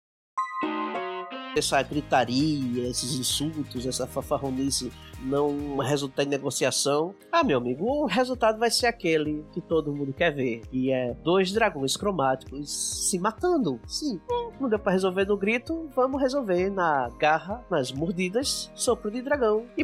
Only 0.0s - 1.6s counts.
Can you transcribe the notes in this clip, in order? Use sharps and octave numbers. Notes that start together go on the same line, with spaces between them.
C6 D#6 B6
A3 D#4 F#4
F#3 C#5 F5
C4 C5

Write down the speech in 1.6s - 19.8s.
essa gritaria, esses insultos, essa fafarronice não resultar em negociação, ah, meu amigo, o resultado vai ser aquele que todo mundo quer ver. E é dois dragões cromáticos se matando. Sim, não deu pra resolver no grito, vamos resolver na garra, nas mordidas, sopro de dragão e